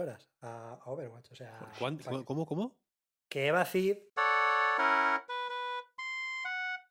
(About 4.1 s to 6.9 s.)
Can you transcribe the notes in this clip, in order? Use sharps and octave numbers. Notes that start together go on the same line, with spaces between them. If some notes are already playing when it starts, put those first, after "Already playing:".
A4 C#5 D5 F#5
C#4 E4 A#4 F#5
B4
B4
C6
F#5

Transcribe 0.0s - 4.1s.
horas a, Overwatch. O sea, ¿Cuán- pa- ¿Cómo? ¿Cómo? que Eva Cid,